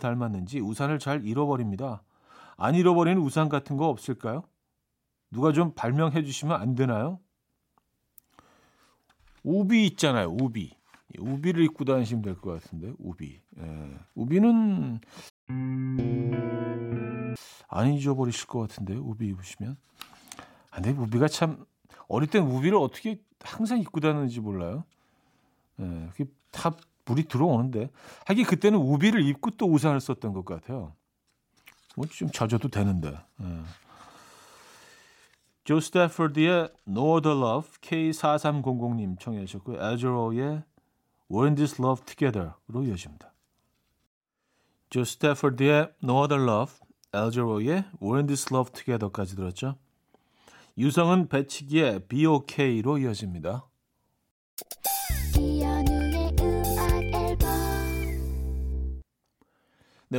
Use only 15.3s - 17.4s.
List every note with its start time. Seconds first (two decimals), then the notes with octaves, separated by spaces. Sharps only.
15.49 C3
15.99 A#2
16.32 B3 E4
16.92 B2 A3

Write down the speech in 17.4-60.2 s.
안 잊어버리실 것 같은데, 우비 입으시면. 아, 근데 우비가 참, 어릴 땐 우비를 어떻게 항상 입고 다니는지 몰라요. 예. 그게 다 물이 들어오는데. 하긴 그때는 우비를 입고 또 우산을 썼던 것 같아요. 뭐좀 젖어도 되는데. 예. 조 스태퍼드의 No Other Love K4300님 청해 주셨고요. 에즈로의 We're in This Love Together로 이어집니다. 조 스태퍼드의 No Other Love, 엘제로의 We're in This Love Together까지 들었죠. 유성은 배치기의 Be OK로 이어집니다. 네,